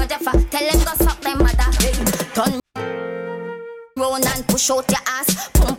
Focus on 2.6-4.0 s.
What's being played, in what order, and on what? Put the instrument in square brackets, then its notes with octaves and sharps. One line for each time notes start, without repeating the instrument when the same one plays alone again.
[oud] F3 A3 C4 [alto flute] A#4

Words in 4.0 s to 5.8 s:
round and push out your ass. Pum